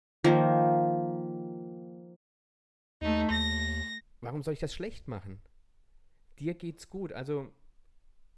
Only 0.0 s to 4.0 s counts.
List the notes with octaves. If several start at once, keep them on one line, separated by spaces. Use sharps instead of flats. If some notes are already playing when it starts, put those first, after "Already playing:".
D#3 F3 A#3
D#2 A3 D#4
D#2 A#6